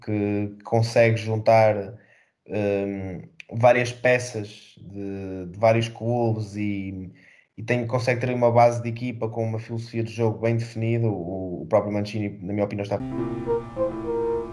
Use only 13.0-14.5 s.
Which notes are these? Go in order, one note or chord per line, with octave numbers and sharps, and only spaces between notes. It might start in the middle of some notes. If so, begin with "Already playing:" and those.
Already playing: C3
A2
A#2
A#4
A2 C5
A2
A#4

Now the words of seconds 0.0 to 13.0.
que consegue juntar um, várias peças de, de, vários clubes e, e tem, consegue ter uma base de equipa com uma filosofia de jogo bem definida. O, o próprio Mancini, na minha opinião, está a